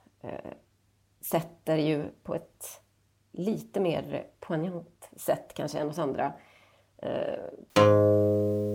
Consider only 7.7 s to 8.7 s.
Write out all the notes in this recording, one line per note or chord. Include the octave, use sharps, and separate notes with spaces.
G#2